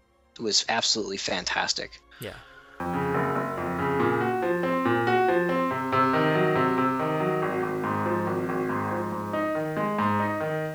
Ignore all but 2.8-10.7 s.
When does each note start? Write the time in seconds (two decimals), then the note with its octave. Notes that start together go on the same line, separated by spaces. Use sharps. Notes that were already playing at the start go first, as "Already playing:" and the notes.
Already playing: F2
2.93 C#3
3.15 F#1
3.35 F#1
3.57 F2
3.79 C#3
4.00 A#2
4.21 F#4
4.42 F3
4.63 C4
4.85 A#2
5.07 F#4
5.28 F3
5.49 C4
5.71 C3
5.92 C3
6.13 D#3
6.35 F#3
6.55 C3
6.78 C3
6.99 D#3
7.20 F#3
7.42 G#1
7.63 G#1
7.84 G#2
8.06 F3
8.27 G#1
8.49 G#1
8.69 G#2
8.91 F3
9.12 G#2
9.33 D#4
9.55 D#3
9.77 G#3
9.99 G#2
10.20 D#4
10.40 D#3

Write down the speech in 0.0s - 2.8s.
was absolutely fantastic. Yeah.